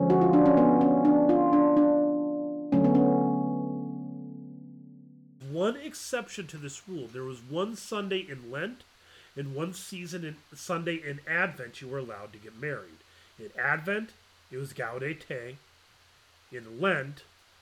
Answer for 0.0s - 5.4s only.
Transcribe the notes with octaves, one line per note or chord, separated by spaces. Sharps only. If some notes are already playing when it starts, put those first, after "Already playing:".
Already playing: D3 F3 G#3 C#4
F#4
F4
D4
C#4
B3
C#4
D4
F4
D4
D4
D3 F#3 A3 C#4
B3
C#4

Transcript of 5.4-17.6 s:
one exception to this rule. There was one Sunday in Lent and one season in Sunday in Advent you were allowed to get married. In Advent, it was Gaudete. In Lent,